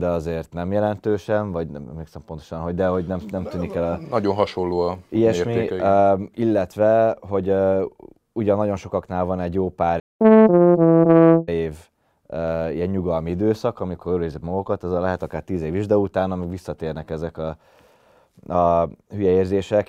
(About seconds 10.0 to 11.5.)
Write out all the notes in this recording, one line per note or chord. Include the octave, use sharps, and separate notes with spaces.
A3
F3
E3
E3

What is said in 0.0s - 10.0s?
de azért nem jelentősen, vagy nem emlékszem pontosan, hogy de hogy nem, nem tűnik el. A... Nagyon hasonló a ilyesmi, uh, illetve, hogy uh, ugyan nagyon sokaknál van egy jó pár